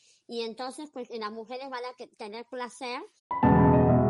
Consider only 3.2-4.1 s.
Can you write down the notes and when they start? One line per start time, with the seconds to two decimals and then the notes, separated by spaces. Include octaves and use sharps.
3.31 B5
3.43 F#1 E2 B2 G#3 A5
3.58 B5
3.73 D#5
3.88 B2 G#3 E5